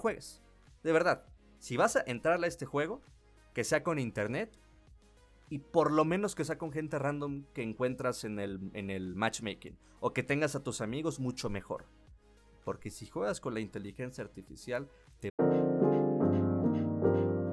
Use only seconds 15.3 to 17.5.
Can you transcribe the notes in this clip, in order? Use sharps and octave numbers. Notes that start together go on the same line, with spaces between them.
D3 F3 C4 D#4 A#4
D3 G3 C4 F4 G#4
G2 F3 G#3 C4
G2 D#3 A#3 D#4
G2 F3 C4 G4 A#4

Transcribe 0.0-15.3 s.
juegues. De verdad, si vas a entrarle a este juego, que sea con internet y por lo menos que sea con gente random que encuentras en el, en el matchmaking o que tengas a tus amigos mucho mejor. Porque si juegas con la inteligencia artificial, te